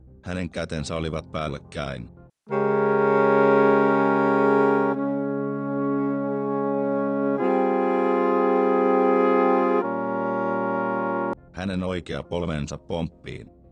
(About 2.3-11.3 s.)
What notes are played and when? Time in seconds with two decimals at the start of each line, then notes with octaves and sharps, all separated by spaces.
2.50 C#3 G#3 C#4 G4 A#4
4.94 C#3 G#3 C#4
7.37 G3 C4 F4 G#4
9.81 A#2 G3 C#4 F4 A#4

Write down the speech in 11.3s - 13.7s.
Hänen oikea polvensa pomppiin.